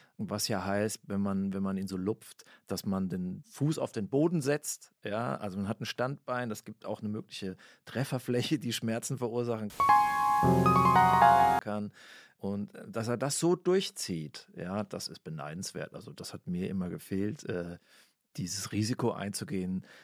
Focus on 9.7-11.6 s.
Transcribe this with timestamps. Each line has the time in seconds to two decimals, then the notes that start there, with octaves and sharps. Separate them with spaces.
9.80 C#6
9.89 G#5 C6
10.43 F2 C3 F#3
10.66 D#6
10.76 C#6
10.85 C6
10.96 F#5 A#5
11.13 A#5
11.22 F5 G#5
11.40 G#5